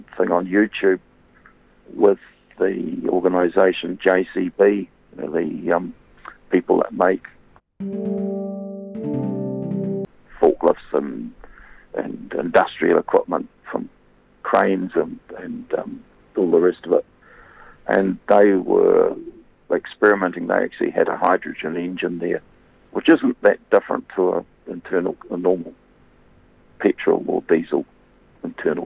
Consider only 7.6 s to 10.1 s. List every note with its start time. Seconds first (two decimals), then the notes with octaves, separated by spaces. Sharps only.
7.80 G3
7.93 A3
8.05 G3
8.18 G3
8.95 A3
9.03 D3 D4
9.14 C3 C4
9.23 G3
9.62 E3
9.71 G3
9.84 G3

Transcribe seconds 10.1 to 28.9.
forklifts and and industrial equipment from cranes and and um, all the rest of it. And they were experimenting. They actually had a hydrogen engine there, which isn't that different to a internal a normal petrol or diesel internal